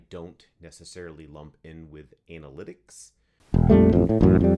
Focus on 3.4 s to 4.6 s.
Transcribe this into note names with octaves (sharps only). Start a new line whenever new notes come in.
E1
A#1 F2 G3 A3
A1 F2
A2
A1 F#2
F2 G3